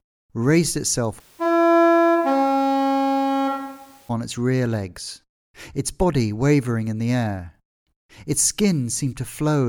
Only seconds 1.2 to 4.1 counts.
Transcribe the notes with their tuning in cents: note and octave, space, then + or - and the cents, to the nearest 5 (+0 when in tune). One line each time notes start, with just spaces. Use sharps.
E4 +35
C#4 -30